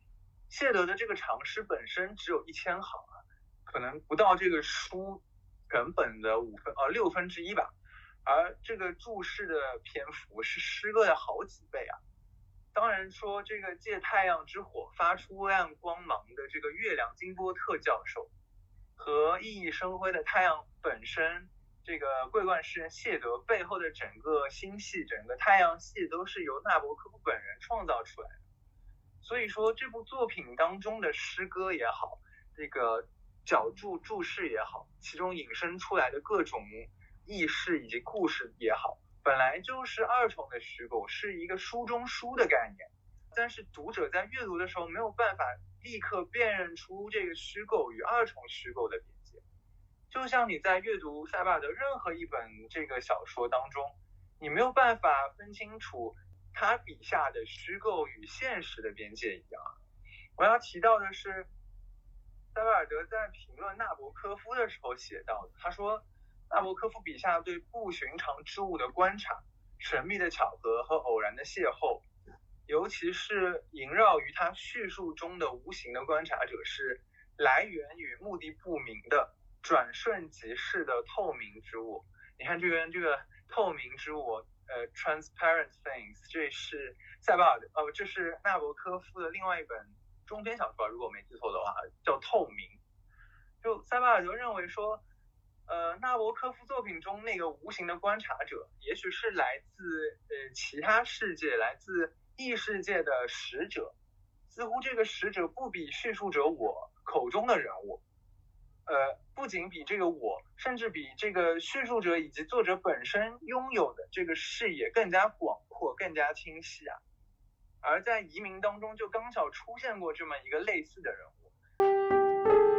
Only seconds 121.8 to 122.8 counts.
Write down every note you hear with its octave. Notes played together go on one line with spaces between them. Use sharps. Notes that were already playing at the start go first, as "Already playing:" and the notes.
Already playing: G4
G4
A4
G#4